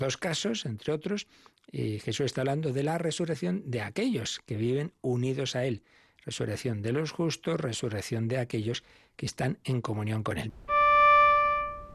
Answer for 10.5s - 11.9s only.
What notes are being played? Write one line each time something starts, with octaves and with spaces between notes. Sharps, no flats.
D5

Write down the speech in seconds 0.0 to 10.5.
dos casos, entre otros, eh, Jesús está hablando de la resurrección de aquellos que viven unidos a Él. Resurrección de los justos, resurrección de aquellos que están en comunión con Él.